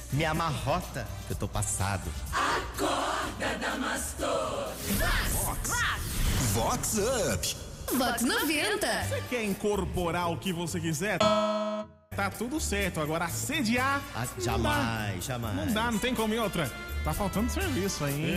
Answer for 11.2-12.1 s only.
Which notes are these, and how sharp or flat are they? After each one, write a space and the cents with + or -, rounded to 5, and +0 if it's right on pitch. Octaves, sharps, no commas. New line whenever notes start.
G#3 +35 E4 -20